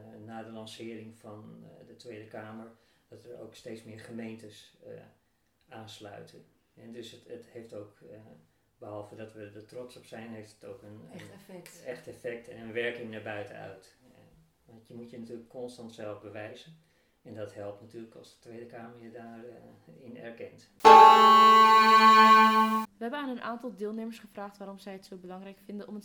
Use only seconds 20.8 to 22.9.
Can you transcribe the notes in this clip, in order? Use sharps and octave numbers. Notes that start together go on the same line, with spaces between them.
G3 A3 G#4 A4